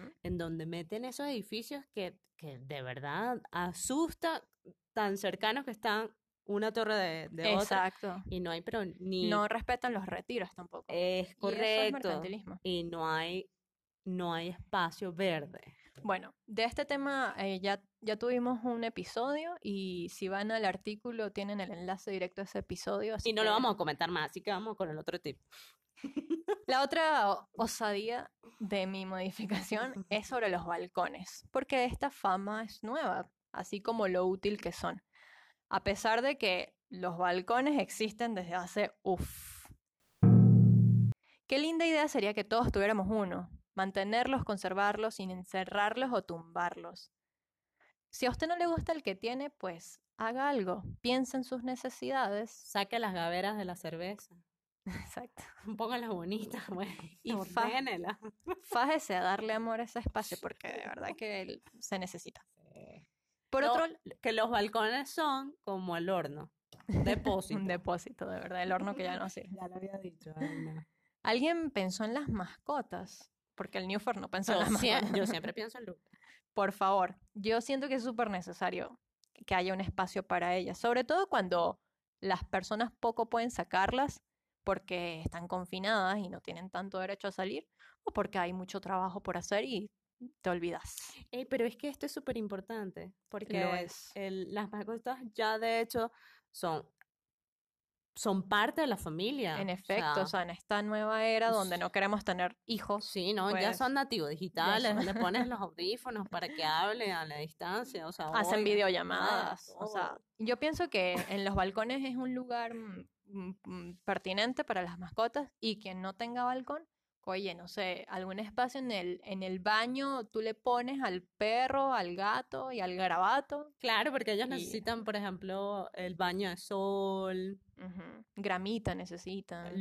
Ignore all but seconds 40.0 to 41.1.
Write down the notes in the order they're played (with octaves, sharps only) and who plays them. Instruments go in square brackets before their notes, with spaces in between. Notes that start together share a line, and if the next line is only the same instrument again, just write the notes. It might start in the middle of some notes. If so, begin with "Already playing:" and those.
[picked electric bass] A#2 D#3 F#3